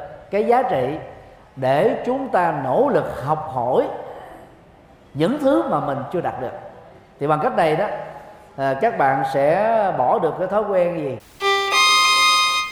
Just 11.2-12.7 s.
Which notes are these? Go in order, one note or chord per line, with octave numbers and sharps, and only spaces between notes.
G4
C6 D#6